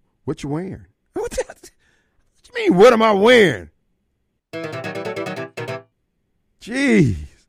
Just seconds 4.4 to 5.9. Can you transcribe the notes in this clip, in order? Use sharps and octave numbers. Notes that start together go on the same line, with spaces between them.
E3
D#3
C3 E3
D#3 F#3
E3 G3
F#3 A3
E3 G3
D#3 F#3
C3 E3
B2 D#3
C3 E3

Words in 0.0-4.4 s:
what you wearing? What, the- what you mean, what am I wearing?